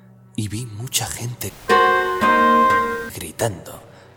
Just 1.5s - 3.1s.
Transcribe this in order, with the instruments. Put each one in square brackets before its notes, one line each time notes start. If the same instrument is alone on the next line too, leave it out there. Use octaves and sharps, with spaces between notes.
[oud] F#4 A4 A#4 [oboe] C5
[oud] A#3 D#4 [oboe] C5
[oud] A#4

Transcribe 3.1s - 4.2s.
gritando.